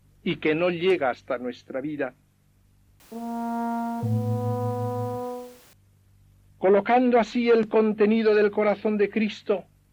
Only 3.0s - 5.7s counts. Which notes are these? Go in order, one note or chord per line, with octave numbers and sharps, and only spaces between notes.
A#3
A2 B3